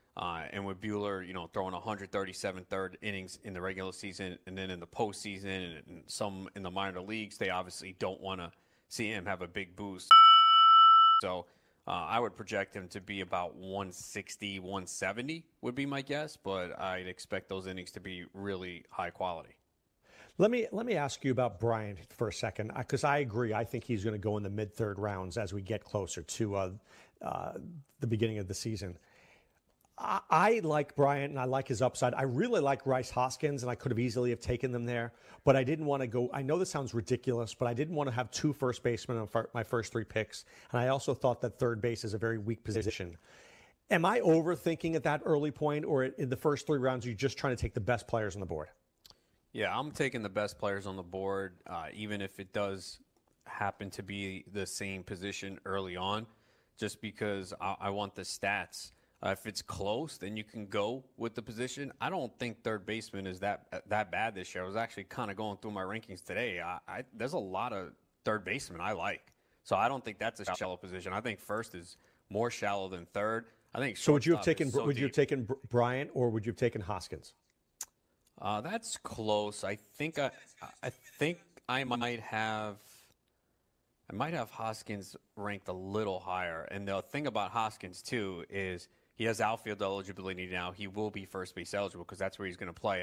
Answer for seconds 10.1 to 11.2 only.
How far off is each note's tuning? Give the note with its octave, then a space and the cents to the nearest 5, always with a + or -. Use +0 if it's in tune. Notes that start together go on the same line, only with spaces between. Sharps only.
E6 +10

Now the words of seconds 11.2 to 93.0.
So uh, I would project him to be about 160, 170 would be my guess, but I'd expect those innings to be really high quality. Let me let me ask you about Bryant for a second, because I agree. I think he's going to go in the mid third rounds as we get closer to uh, uh, the beginning of the season. I, like Bryant and I like his upside. I really like Rhys Hoskins, and I could have easily have taken them there, but I didn't want to go. I know this sounds ridiculous, but I didn't want to have two first basemen on my first three picks, and I also thought that third base is a very weak position. Am I overthinking at that early point, or in the first three rounds, you're just trying to take the best players on the board? Yeah, I'm taking the best players on the board, uh, even if it does happen to be the same position early on, just because I, I want the stats uh, if it's close, then you can go with the position. I don't think third baseman is that that bad this year. I was actually kind of going through my rankings today. I, I, there's a lot of third basemen I like, so I don't think that's a shallow position. I think first is more shallow than third. I think. So would you have taken so would you have taken Bryant or would you have taken Hoskins? Uh, that's close. I think I I think I might have. I might have Hoskins ranked a little higher. And the thing about Hoskins too is he has outfield eligibility now. He will be first base eligible because that's where he's going to play.